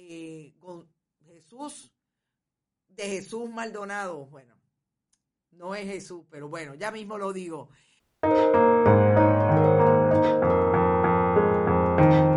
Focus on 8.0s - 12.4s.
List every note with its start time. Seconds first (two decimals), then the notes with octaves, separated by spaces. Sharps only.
8.23 D#4 A#4
8.31 C5
8.39 A#4
8.54 A#3 A#4
8.86 G#2 C5
9.16 D#4 C#5
9.40 C#5
9.49 D#3
9.57 A#4
9.64 C5
9.79 A#3
9.87 C5
10.11 D#4 C5
10.25 A#4
10.42 F2
10.50 A#4
10.74 F2
11.04 F2
11.36 G#3
11.67 F2
11.98 D#3 C5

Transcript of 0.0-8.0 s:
eh, Jesús de Jesús Maldonado, bueno, no es Jesús, pero bueno, ya mismo lo digo.